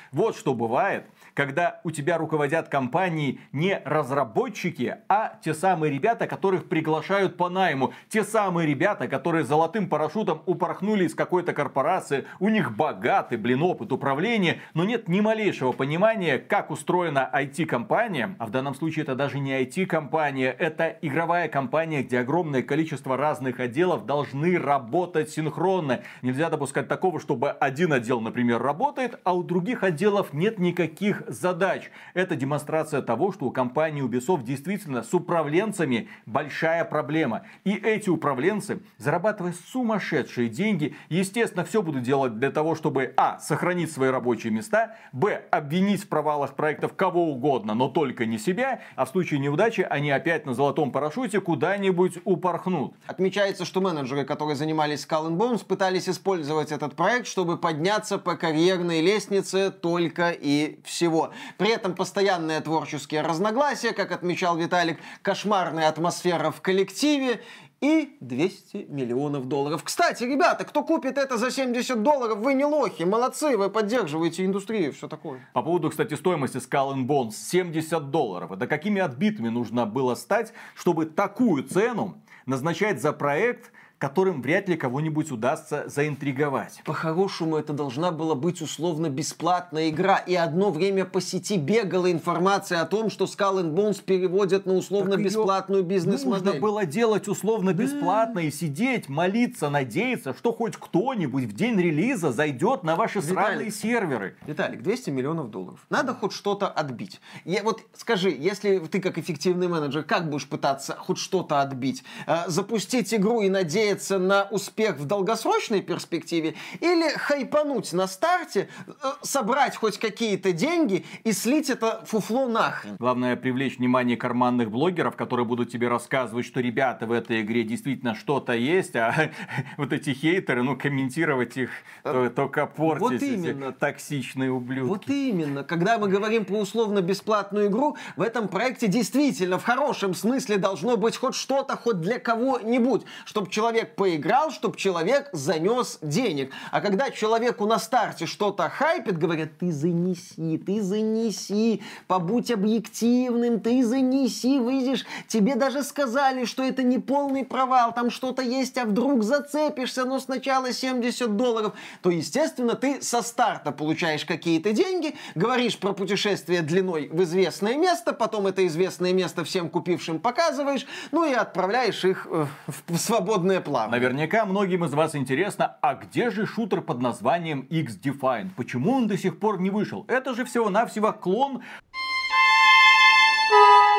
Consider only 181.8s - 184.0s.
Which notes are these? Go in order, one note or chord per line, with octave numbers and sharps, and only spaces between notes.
C6
A5 C6
G#4 B5